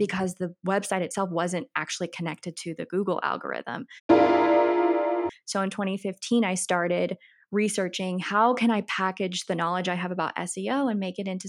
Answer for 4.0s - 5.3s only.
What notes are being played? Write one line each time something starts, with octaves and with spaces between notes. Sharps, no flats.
D4 E4 F4 G#4 A#4 F5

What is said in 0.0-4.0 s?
because the website itself wasn't actually connected to the Google algorithm.